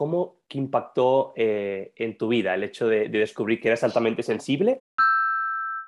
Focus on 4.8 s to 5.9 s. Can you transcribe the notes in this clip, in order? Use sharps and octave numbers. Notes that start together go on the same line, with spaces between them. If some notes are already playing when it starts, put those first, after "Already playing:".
E6 G6